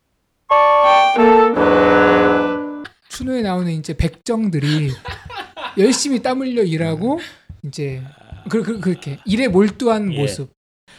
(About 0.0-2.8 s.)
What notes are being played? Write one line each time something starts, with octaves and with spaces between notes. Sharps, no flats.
D5 A5 C#6
G5
A#3 A4
E2 G#2 F#3 D4 B4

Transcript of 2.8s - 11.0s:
추노에 나오는 이제 백정들이 열심히 땀 흘려 일하고 이제 그, 그, 그렇게 일에 몰두한 예. 모습.